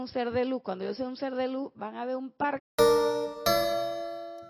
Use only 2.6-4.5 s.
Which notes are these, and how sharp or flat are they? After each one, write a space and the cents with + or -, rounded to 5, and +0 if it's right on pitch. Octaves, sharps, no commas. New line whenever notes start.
D4 +0 A#4 +0
E4 +45 D5 -35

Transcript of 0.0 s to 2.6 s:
un ser de luz. Cuando yo sea un ser de luz, van a ver un par